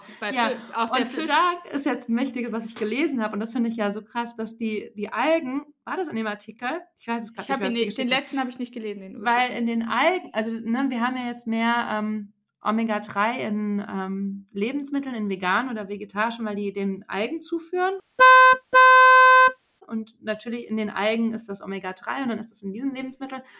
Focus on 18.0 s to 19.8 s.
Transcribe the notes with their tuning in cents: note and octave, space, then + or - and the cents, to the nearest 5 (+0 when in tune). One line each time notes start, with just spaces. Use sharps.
C5 -30
C5 -30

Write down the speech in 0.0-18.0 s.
so. Bei Ja, Fisch, auch der Und Fisch. da ist jetzt ein wichtiges, was ich gelesen habe, und das finde ich ja so krass, dass die, die Algen, war das in dem Artikel? Ich weiß es gerade wer ihn nicht, den letzten habe ich nicht gelesen. Den Weil in den Algen, also ne, wir haben ja jetzt mehr ähm, Omega-3 in ähm, Lebensmitteln, in veganen oder vegetarischen, weil die den Algen zuführen.